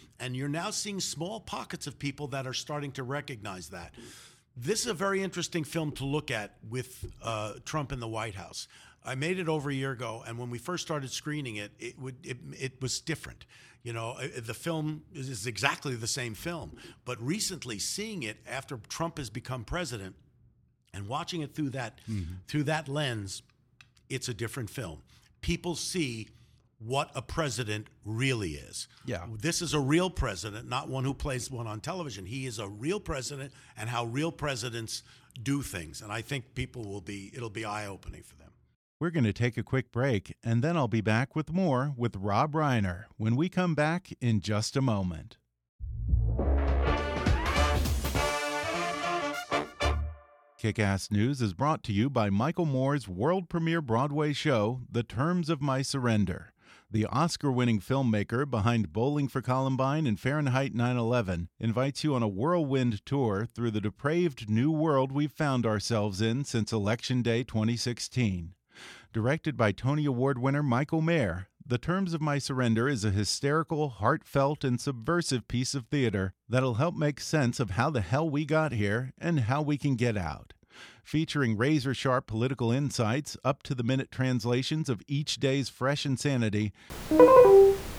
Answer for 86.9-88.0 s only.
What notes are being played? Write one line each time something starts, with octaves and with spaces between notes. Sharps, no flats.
D#4
B4
C5
B4
G4